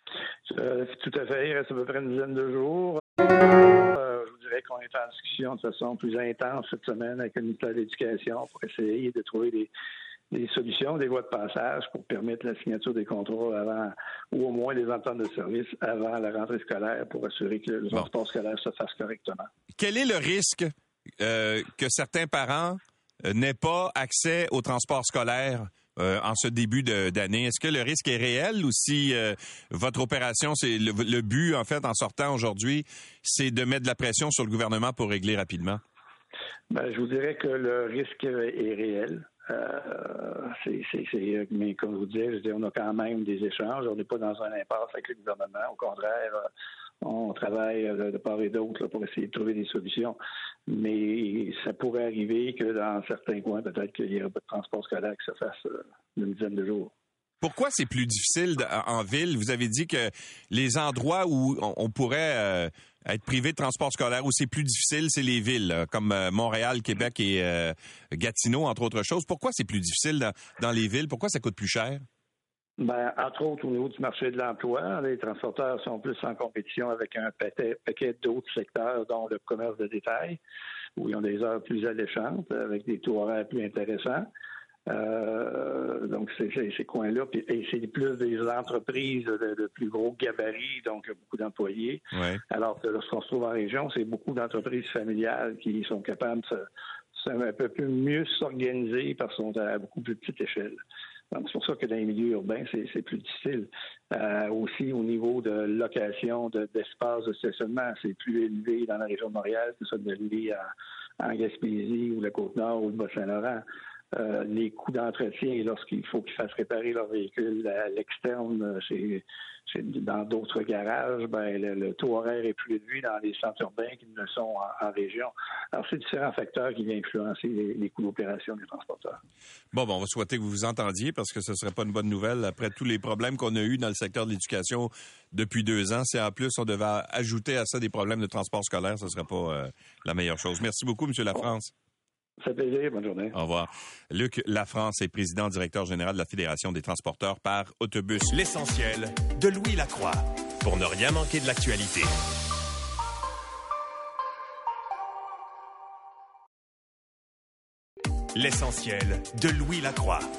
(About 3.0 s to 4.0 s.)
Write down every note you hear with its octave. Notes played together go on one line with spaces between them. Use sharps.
F#3 F4
F#4
F#3 G#4
A#4
A#2 A#4